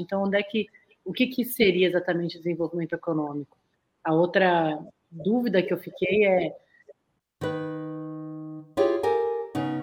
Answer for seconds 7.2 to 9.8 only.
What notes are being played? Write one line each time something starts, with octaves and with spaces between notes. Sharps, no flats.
D#3 B4
E4 F4 G4 G#4 C#5
G4 A4 A#4 G#5
C#3 B3 C#4 D#4